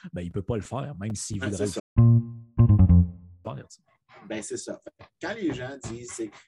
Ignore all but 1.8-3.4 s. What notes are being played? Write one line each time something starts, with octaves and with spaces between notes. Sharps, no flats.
A#2
A#2
G#2
F#2
F2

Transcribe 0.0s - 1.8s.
Ben, il ne peut pas le faire, même s'il Ouais, voudrait le ça.